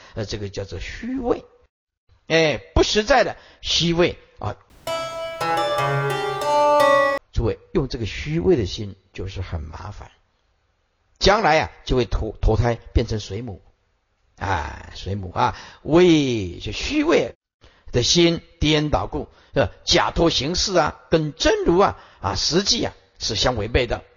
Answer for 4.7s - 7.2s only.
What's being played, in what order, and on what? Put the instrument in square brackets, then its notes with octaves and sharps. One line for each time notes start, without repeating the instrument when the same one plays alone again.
[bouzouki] E4
E3
D5
C#3
G4
D4
C#4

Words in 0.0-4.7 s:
呃，这个叫做虚伪，哎，不实在的虚伪啊。